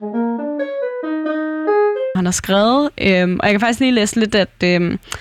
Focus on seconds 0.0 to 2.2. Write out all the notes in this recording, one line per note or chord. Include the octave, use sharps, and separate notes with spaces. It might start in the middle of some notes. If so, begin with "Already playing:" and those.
G#3
A#3
D4
C#5
B4
D#4
D#4
G#4
C5